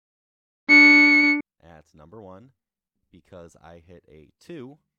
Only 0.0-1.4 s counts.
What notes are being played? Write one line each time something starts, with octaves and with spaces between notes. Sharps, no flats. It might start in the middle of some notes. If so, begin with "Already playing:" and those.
D4 C#7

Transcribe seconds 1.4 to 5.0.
at number one because I hit a two